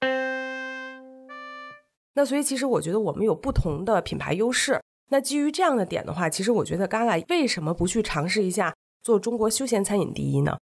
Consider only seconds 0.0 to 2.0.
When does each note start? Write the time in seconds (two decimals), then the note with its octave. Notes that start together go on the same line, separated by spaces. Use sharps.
0.02 C4 C5
1.30 D5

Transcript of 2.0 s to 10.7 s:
那所以其实我觉得我们有不同的品牌优势。那基于这样的点的话，其实我觉得 Gaga 为什么不去尝试一下做中国休闲餐饮第一呢？